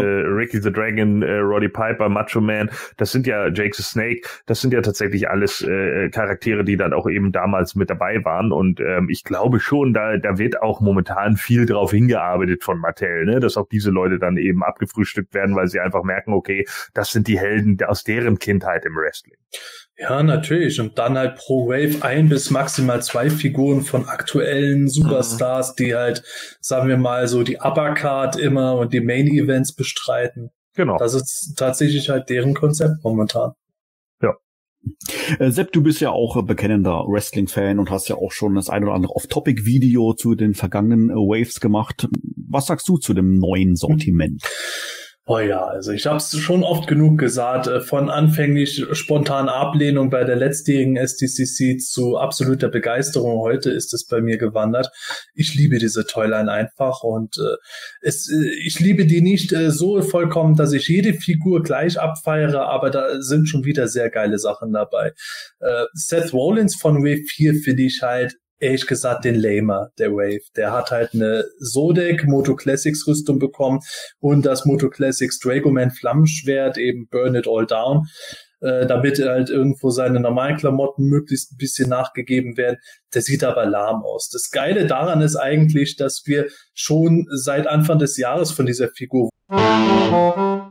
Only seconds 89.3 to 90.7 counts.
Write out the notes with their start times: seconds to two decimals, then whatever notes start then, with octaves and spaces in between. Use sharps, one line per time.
89.51 G3
89.57 A2 A3
89.84 G3
90.10 F3
90.36 G3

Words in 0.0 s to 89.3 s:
äh, Ricky the Dragon, äh, Roddy Piper, Macho Man, das sind ja Jake the Snake, das sind ja tatsächlich alles äh, Charaktere, die dann auch eben damals mit dabei waren. Und ähm, ich glaube schon, da, da wird auch momentan viel drauf hingearbeitet von Mattel, ne? Dass auch diese Leute dann eben abgefrühstückt werden, weil sie einfach merken, okay, das sind die Helden aus deren Kindheit im Wrestling. Ja, natürlich. Und dann halt pro Wave ein bis maximal zwei Figuren von aktuellen Superstars, mhm. die halt, sagen wir mal, so die Uppercard immer und die Main Events bestreiten. Genau. Das ist tatsächlich halt deren Konzept momentan. Ja. Äh, Sepp, du bist ja auch bekennender Wrestling-Fan und hast ja auch schon das ein oder andere Off-Topic-Video zu den vergangenen Waves gemacht. Was sagst du zu dem neuen Sortiment? Mhm. Oh ja, also ich habe es schon oft genug gesagt, äh, von anfänglich spontanen Ablehnung bei der letztjährigen STCC zu absoluter Begeisterung heute ist es bei mir gewandert. Ich liebe diese Toyline einfach und äh, es, äh, ich liebe die nicht äh, so vollkommen, dass ich jede Figur gleich abfeiere, aber da sind schon wieder sehr geile Sachen dabei. Äh, Seth Rollins von Wave 4 finde ich halt ehrlich gesagt den Lamer, der Wave. Der hat halt eine Sodec Moto Classics Rüstung bekommen und das Moto Classics Dragoman Flammenschwert, eben Burn It All Down. Äh, damit halt irgendwo seine normalen Klamotten möglichst ein bisschen nachgegeben werden. Der sieht aber lahm aus. Das Geile daran ist eigentlich, dass wir schon seit Anfang des Jahres von dieser Figur